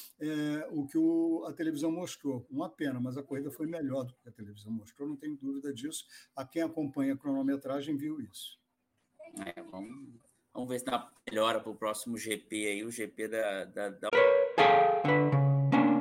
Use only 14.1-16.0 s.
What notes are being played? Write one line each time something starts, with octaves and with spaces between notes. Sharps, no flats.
A#4 B4 C#5
G#4 A4 F5 G5 G#5
D3 B4
C#3
A#3 C#4 D4